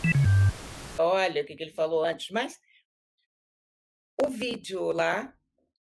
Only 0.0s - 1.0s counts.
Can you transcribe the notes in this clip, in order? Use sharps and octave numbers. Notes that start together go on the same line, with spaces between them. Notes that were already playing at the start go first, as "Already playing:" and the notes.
E3
C#3
G2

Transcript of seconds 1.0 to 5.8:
olha, o que ele falou antes. Mas o vídeo lá,